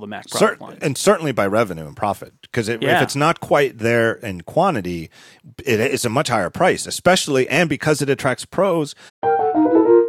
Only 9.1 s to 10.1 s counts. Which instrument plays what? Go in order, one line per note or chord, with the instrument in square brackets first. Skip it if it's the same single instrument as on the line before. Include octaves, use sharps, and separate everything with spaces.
[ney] A#4 [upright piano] G5
[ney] A4 [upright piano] F#5
[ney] D#4 [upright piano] F5
[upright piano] B4
[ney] E4
[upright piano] A4
[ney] F4 [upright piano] A#4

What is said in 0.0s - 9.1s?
the Mac product Cer- lines. and certainly by revenue and profit because it, if it's not quite there in quantity it, it's a much higher price especially and because it attracts pros